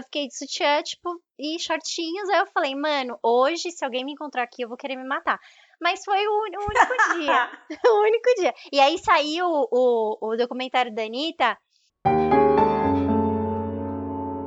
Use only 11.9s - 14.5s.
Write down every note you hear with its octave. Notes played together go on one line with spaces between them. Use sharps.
D#2 G4 G5
C#4 G#4 G#5
G#3 A4 A5
F#2
A3